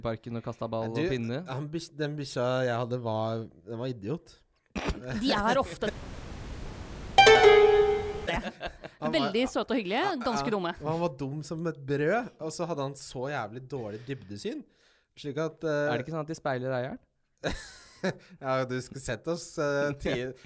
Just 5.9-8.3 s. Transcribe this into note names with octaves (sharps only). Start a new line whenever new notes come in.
G5
A4
F#5
G#4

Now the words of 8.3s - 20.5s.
det. Var- Veldig søte og hyggelige, ganske dumme. Han var dum som et brød, og så hadde han så jævlig dårlig dybdesyn. Slik at uh, Er det ikke sånn at de speiler eieren? Ja, du skulle sett oss uh, tid